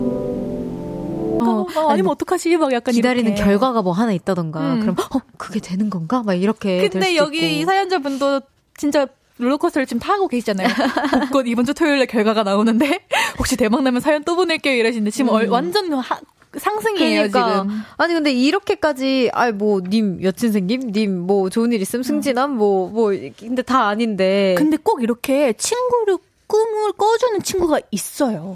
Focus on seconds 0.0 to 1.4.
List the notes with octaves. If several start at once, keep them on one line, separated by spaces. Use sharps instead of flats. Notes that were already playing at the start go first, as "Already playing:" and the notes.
Already playing: D2 C3 G3 B3
F2 C3 G3 D4
D2 D3 A3 E4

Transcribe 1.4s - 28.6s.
어, 어, 아니면 어떡하지? 막 약간 기다리는 이렇게. 결과가 뭐 하나 있다던가. 음. 그럼 어, 그게 되는 건가? 막 이렇게 근데 여기 있고. 이 사연자분도 진짜 롤러코스터를 지금 타고 계시잖아요. 복권 이번 주 토요일에 결과가 나오는데 혹시 대박 나면 사연 또 보낼게요 이러시는데 지금 음. 완전 하, 상승이에요 그러니까. 지금. 아니 근데 이렇게까지 아뭐님 여친 생김, 님 뭐 좋은 일 있음 승진함 뭐뭐 뭐, 근데 다 아닌데. 근데 꼭 이렇게 친구를 꿈을 꿔주는 친구가 있어요.